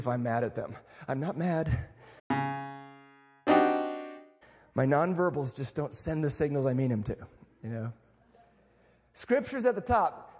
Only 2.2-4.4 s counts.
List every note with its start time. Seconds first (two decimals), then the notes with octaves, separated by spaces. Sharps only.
2.30 C#3
3.47 C4 D4 D#4 F#4 G4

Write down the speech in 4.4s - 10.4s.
My nonverbals just don't send the signals I mean them to, you know? Scripture's at the top.